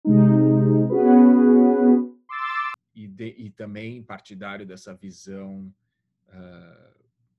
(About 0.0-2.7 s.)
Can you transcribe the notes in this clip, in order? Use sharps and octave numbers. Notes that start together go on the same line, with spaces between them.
C3 G#3 D#4
B3 C#4 F#4 G#4 B4
C6 D6 E6 A6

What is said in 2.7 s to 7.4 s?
e, e, também partidário dessa visão uh,